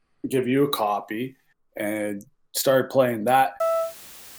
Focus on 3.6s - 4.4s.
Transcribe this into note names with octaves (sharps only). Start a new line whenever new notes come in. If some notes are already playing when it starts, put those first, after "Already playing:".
Already playing: E5